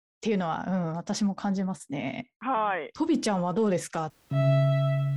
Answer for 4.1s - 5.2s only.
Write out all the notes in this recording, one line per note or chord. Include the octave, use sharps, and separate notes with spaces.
C#3 E5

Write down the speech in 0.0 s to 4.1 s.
ていうのは、うん、私も感じますね。はい。とびちゃんはどうですか？